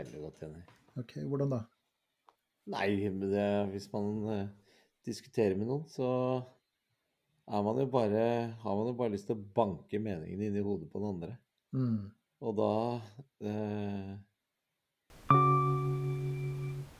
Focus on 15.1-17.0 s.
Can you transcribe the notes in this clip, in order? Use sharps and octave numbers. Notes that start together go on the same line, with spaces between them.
C#3 F#4 D6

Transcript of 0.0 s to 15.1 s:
veldig godt igjen i. Ok, hvordan da? Nei, men det, hvis man uh, diskuterer med noen, så er man jo bare, har man jo bare lyst til å banke meningene inn i hodet på den andre. Mm. Og da eh,